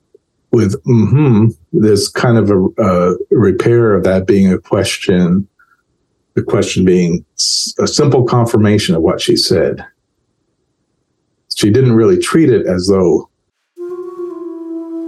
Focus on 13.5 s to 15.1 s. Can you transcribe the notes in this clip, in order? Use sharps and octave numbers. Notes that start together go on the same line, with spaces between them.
F4
F#4
F#4
F4
E4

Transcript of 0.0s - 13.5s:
with mm-hmm, there's kind of a, a repair of that being a question. The question being a simple confirmation of what she said. She didn't really treat it as though